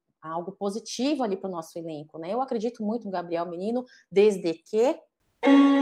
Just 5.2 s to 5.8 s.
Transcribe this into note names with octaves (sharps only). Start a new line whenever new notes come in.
C#4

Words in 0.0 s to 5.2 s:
algo positivo ali para o nosso elenco, né? Eu acredito muito no Gabriel Menino, desde que